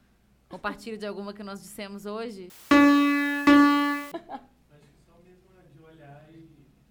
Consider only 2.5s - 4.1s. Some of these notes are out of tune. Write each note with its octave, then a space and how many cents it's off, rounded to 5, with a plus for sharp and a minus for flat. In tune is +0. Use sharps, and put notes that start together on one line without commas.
D4 -45
D4 -35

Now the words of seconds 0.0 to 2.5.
Compartilha de alguma que nós dissemos hoje?